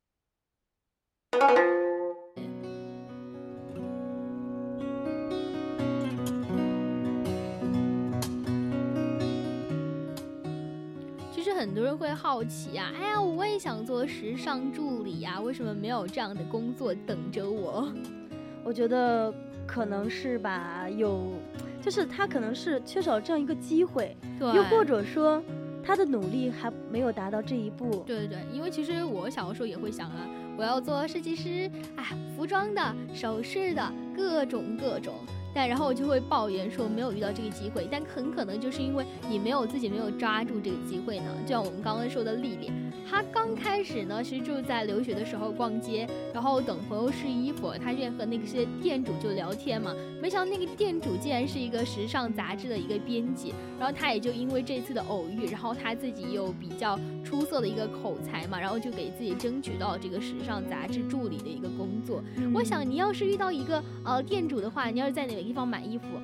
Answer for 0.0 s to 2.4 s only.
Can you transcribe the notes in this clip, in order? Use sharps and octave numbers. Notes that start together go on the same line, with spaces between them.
B3
C#4
B3
F3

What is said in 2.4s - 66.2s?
很多人会好奇啊，哎呀，我也想做时尚助理呀，为什么没有这样的工作等着我？我觉得可能是吧，有，就是他可能是缺少这样一个机会，又或者说他的努力还没有达到这一步。对对对，因为其实我小的时候也会想啊，我要做设计师，哎，服装的、首饰的，各种各种。但然后我就会抱怨说没有遇到这个机会，但很可能就是因为你没有自己没有抓住这个机会呢。就像我们刚刚说的丽丽，她刚开始呢其实就在留学的时候逛街，然后等朋友试衣服，她愿和那些店主就聊天嘛。没想到那个店主竟然是一个时尚杂志的一个编辑，然后她也就因为这次的偶遇，然后她自己又比较出色的一个口才嘛，然后就给自己争取到这个时尚杂志助理的一个工作。我想你要是遇到一个呃店主的话，你要是在哪个地方买衣服，